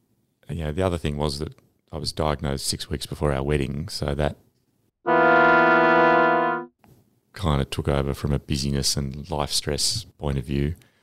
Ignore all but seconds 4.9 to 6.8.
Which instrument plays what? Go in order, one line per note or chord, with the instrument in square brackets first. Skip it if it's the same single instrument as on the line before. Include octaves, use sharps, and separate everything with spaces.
[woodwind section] E3 A#3 B3 F4